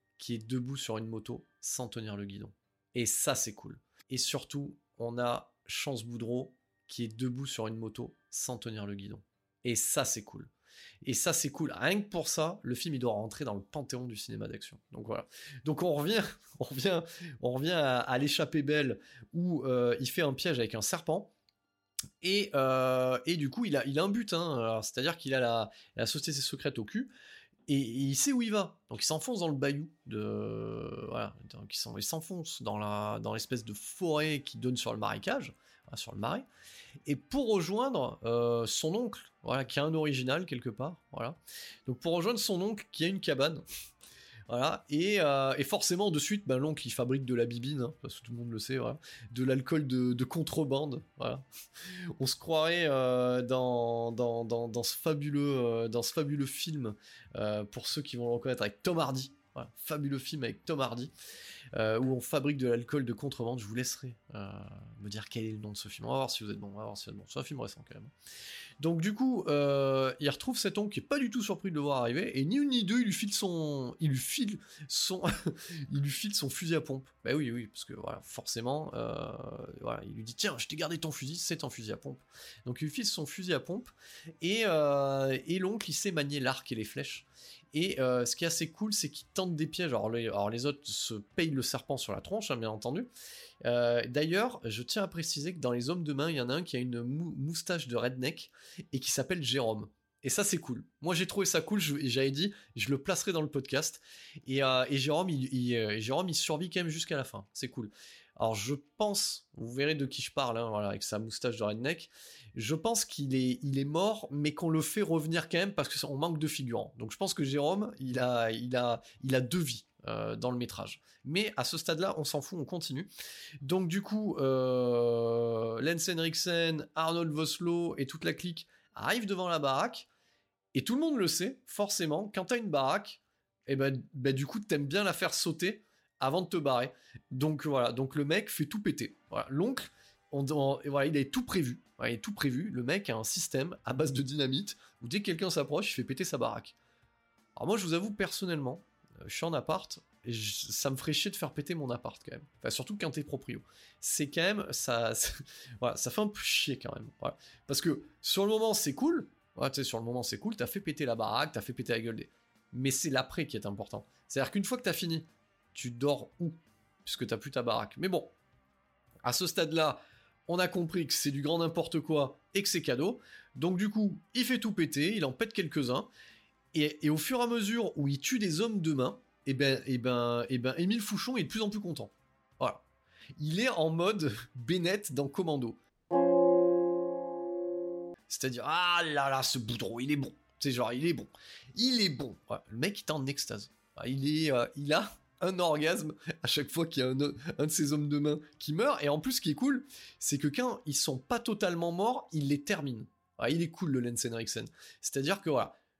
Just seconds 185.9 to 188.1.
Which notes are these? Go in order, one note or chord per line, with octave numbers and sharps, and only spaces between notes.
F3 C#4 C5